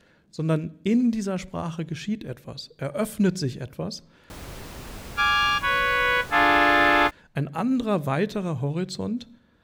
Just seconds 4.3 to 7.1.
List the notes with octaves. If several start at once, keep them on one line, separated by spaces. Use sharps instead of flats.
G#5 D6 F6
B4 C#5
D4 F4 G#4 A4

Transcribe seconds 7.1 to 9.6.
ein anderer weiterer Horizont,